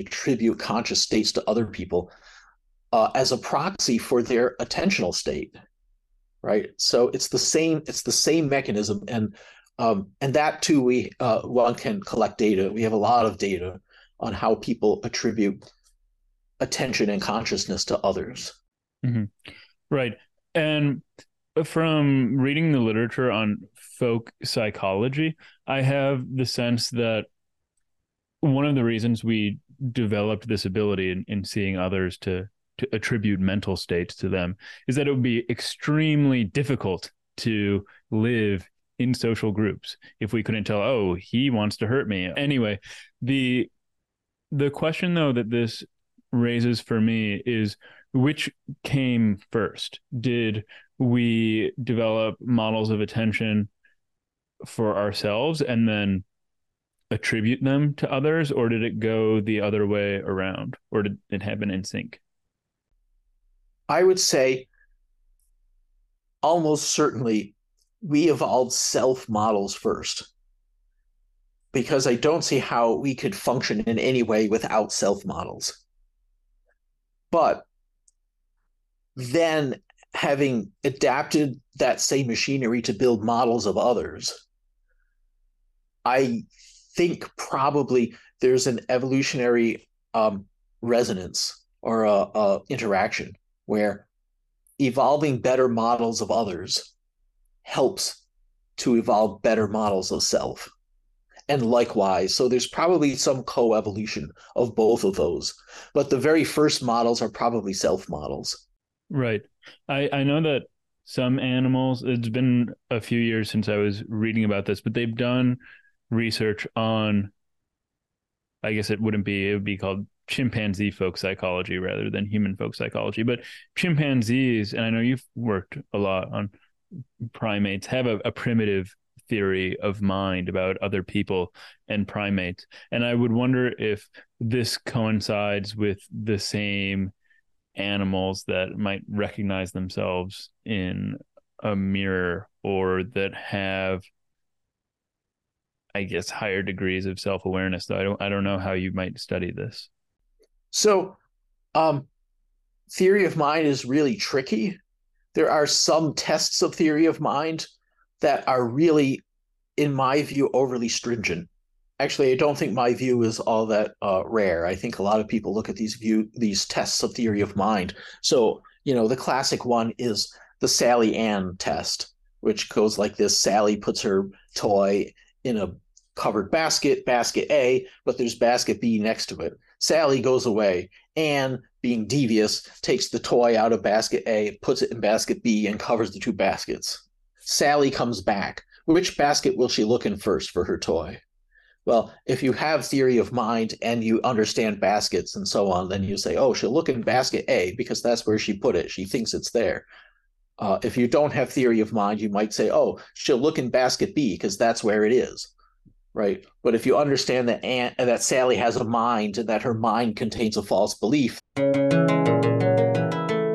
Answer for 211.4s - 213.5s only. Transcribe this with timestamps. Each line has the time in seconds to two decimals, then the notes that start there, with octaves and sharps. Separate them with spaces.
211.56 C#3
211.74 C#3
211.91 E3
212.08 G#3
212.26 A#2
212.43 A#2
212.60 F#3
212.77 A#3
212.95 E3
213.12 E4
213.29 A3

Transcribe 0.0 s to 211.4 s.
attribute conscious states to other people uh, as a proxy for their attentional state right so it's the same it's the same mechanism and um, and that too we uh, one can collect data we have a lot of data on how people attribute attention and consciousness to others mm-hmm. right and from reading the literature on folk psychology i have the sense that one of the reasons we developed this ability in, in seeing others to to attribute mental states to them is that it would be extremely difficult to live in social groups if we couldn't tell oh he wants to hurt me. Anyway the the question though that this raises for me is which came first? Did we develop models of attention for ourselves and then attribute them to others or did it go the other way around or did it happen in sync I would say almost certainly we evolved self models first because I don't see how we could function in any way without self models. But then having adapted that same machinery to build models of others, I think probably there's an evolutionary um, resonance or a, a interaction where evolving better models of others helps to evolve better models of self and likewise. So there's probably some co-evolution of both of those. But the very first models are probably self models. Right. I, I know that some animals, it's been a few years since I was reading about this, but they've done research on, I guess it wouldn't be, it would be called chimpanzee folk psychology rather than human folk psychology. But chimpanzees, and I know you've worked a lot on primates, have a, a primitive theory of mind about other people and primates. And I would wonder if this coincides with the same animals that might recognize themselves in a mirror or that have I guess higher degrees of self-awareness though I don't I don't know how you might study this. So um theory of mind is really tricky. There are some tests of theory of mind that are really, in my view, overly stringent. Actually, I don't think my view is all that uh, rare. I think a lot of people look at these view these tests of theory of mind. So, you know, the classic one is the Sally Anne test, which goes like this: Sally puts her toy in a covered basket, basket A, but there's basket B next to it. Sally goes away. Anne, being devious, takes the toy out of basket A, puts it in basket B, and covers the two baskets. Sally comes back. Which basket will she look in first for her toy? Well, if you have theory of mind and you understand baskets and so on, then you say, oh, she'll look in basket A because that's where she put it. She thinks it's there. Uh, if you don't have theory of mind, you might say, oh, she'll look in basket B because that's where it is. Right. But if you understand that Aunt, that Sally has a mind and that her mind contains a false belief,